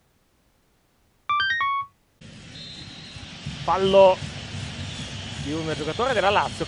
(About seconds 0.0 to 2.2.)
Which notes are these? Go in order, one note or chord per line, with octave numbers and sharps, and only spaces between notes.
D6
G6
A#6
C#6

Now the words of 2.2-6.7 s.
Fallo di un giocatore della Lazio.